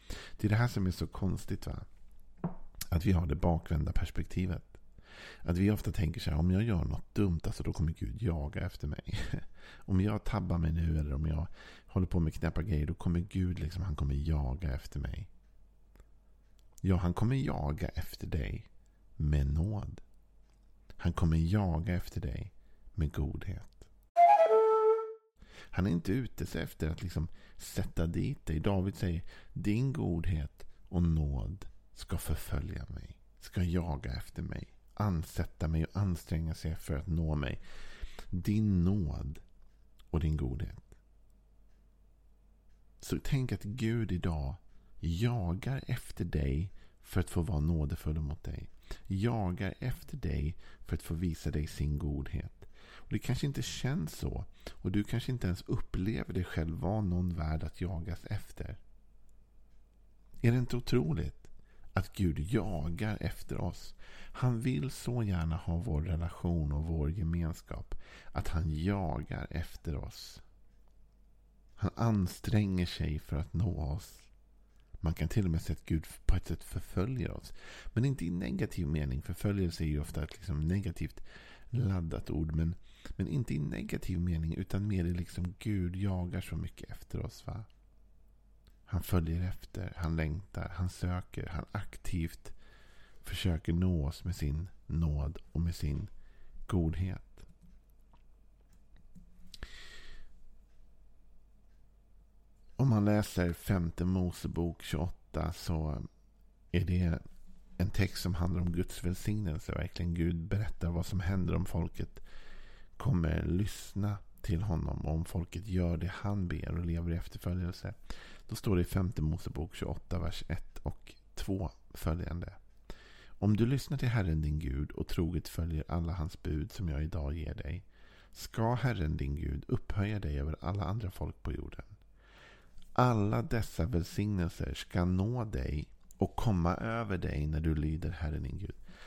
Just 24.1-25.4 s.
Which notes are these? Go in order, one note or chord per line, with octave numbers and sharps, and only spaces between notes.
F5
G#5
E5
A4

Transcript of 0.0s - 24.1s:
Det är det här som är så konstigt. va? Att vi har det bakvända perspektivet. Att vi ofta tänker så här, om jag gör något dumt, alltså då kommer Gud jaga efter mig. om jag tabbar mig nu eller om jag håller på med knäppa grejer, då kommer Gud liksom, han kommer jaga efter mig. Ja, han kommer jaga efter dig med nåd. Han kommer jaga efter dig med godhet.